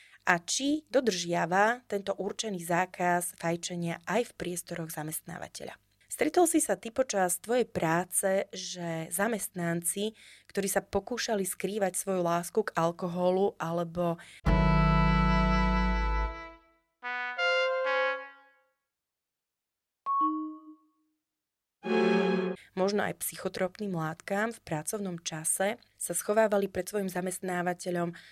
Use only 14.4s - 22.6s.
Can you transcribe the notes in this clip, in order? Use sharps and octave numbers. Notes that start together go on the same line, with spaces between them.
G#1 D#3 F#3 E4 A4 B4 E5
B3
C5 F5
C#4
C#6
D#4
F3 F#3 A3 G4 G#5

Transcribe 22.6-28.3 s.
možno aj psychotropným látkam v pracovnom čase, sa schovávali pred svojim zamestnávateľom,